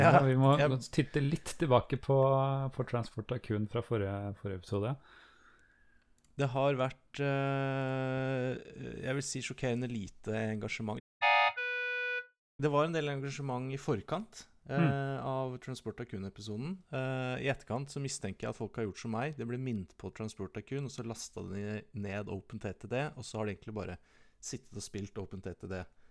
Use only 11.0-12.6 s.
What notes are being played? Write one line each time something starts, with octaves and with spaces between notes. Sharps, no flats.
D5 F5 F#5 G#5 A#5 D#6
B4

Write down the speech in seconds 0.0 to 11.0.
ja, vi må jeg- titte litt tilbake på, på Transport Acoon fra forrige, forrige episode. Det har vært eh, Jeg vil si sjokkerende lite engasjement.